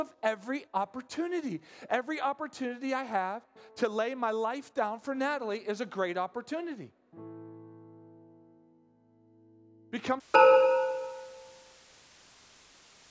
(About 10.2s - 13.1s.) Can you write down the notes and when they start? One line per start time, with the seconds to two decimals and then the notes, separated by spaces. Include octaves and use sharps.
10.34 A#4 C5 A5 A#5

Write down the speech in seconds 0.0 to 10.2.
of every opportunity. Every opportunity I have to lay my life down for Natalie is a great opportunity. Become